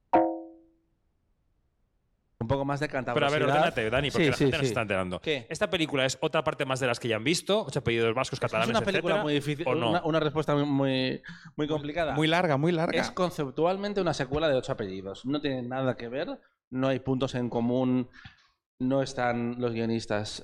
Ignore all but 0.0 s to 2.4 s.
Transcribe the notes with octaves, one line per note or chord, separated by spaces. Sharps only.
E4 C5 D#5 F5 F#5 A#5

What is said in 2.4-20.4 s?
un poco más de Pero a ver, ordénate, Dani, porque Sí, la sí, gente no sí. se está enterando. ¿Qué? Esta película es otra parte más de las que ya han visto, ocho apellidos vascos, Es catalanes, una película etcétera, muy difícil, ¿o no? una, una respuesta muy, muy, muy complicada. Muy larga, muy larga. Es conceptualmente una secuela de ocho apellidos. No tiene nada que ver, no hay puntos en común. No están los guionistas